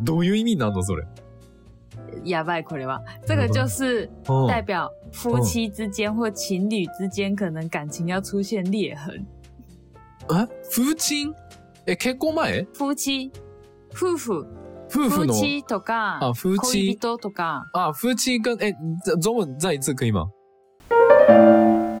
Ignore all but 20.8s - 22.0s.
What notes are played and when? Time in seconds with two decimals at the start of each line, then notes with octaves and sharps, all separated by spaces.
20.91 A#4
21.00 C5
21.10 D5
21.19 D#5
21.28 A2 D5 F5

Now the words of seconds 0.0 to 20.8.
どういう意味になんのそれ？哑巴これは，这个就是うん代表夫妻之间或情侣之间可能感情要出现裂痕。え風鎮え、結婚前夫妻、夫婦、夫婦の。夫妻とか、あ、夫妻恋。人とか、啊，夫妻跟哎，这中文再一次可以吗？